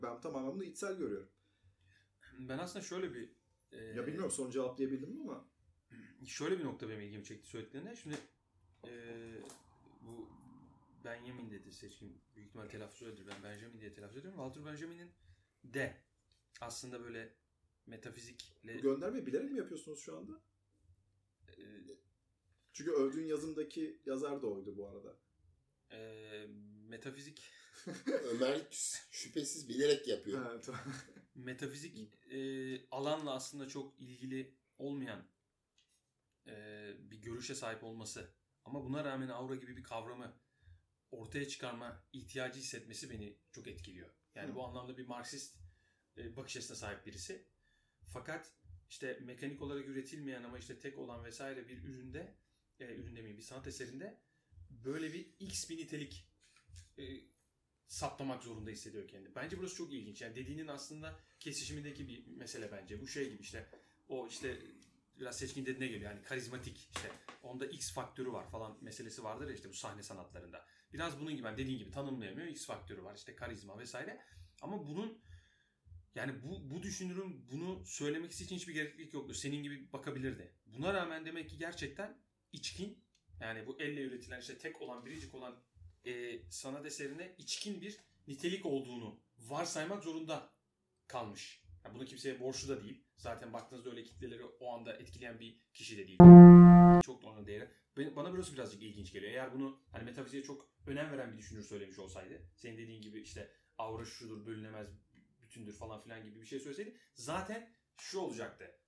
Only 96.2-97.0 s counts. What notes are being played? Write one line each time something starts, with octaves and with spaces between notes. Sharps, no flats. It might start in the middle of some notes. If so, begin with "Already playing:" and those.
Already playing: F3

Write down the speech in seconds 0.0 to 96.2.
Ben tamamen bunu içsel görüyorum. Ben aslında şöyle bir... E, ya bilmiyorum son cevaplayabildim mi ama. Şöyle bir nokta benim ilgimi çekti söylediklerinde. Şimdi e, bu Benjamin dedi seçkin. Büyük ihtimal telaffuz öyledir. Ben Benjamin diye telaffuz ediyorum. Walter Benjamin'in de aslında böyle metafizikle... Bu göndermeyi bilerek mi yapıyorsunuz şu anda? Ee, Çünkü övdüğün yazımdaki yazar da oydu bu arada. E, metafizik... Ömer şüphesiz bilerek yapıyor. Tamam. metafizik e, alanla aslında çok ilgili olmayan e, bir görüşe sahip olması ama buna rağmen aura gibi bir kavramı ortaya çıkarma ihtiyacı hissetmesi beni çok etkiliyor. Yani Hı. bu anlamda bir Marksist e, bakış açısına sahip birisi. Fakat işte mekanik olarak üretilmeyen ama işte tek olan vesaire bir üründe, e, ürün demeyeyim bir sanat eserinde böyle bir X bir nitelik e, saptamak zorunda hissediyor kendi. Bence burası çok ilginç. Yani dediğinin aslında kesişimindeki bir mesele bence. Bu şey gibi işte o işte biraz seçkin dediğine geliyor. Yani karizmatik işte onda X faktörü var falan meselesi vardır ya işte bu sahne sanatlarında. Biraz bunun gibi yani dediğin gibi tanımlayamıyor. X faktörü var işte karizma vesaire. Ama bunun yani bu, bu düşünürün bunu söylemek için hiçbir gereklilik yoktu. Senin gibi bakabilirdi. Buna rağmen demek ki gerçekten içkin yani bu elle üretilen işte tek olan biricik olan e, sanat eserine içkin bir nitelik olduğunu varsaymak zorunda kalmış. Yani bunu kimseye borçlu da değil. Zaten baktığınızda öyle kitleleri o anda etkileyen bir kişi de değil.